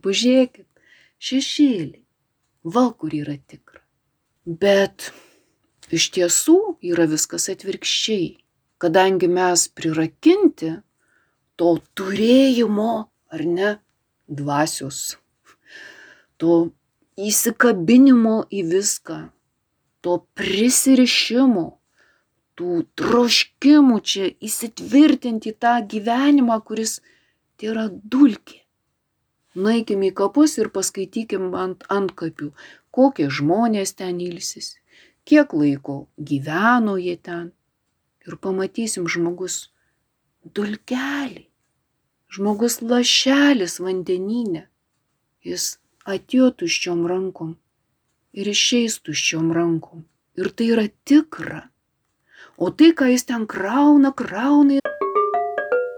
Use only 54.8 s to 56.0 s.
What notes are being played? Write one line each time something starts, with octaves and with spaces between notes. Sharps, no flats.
D5
G4
G#4
F5
D5
B4